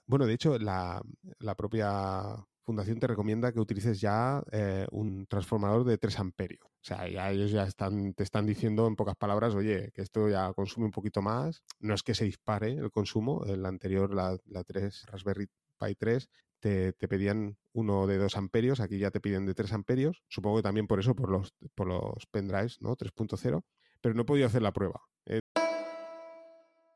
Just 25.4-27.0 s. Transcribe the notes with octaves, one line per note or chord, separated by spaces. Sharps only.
E4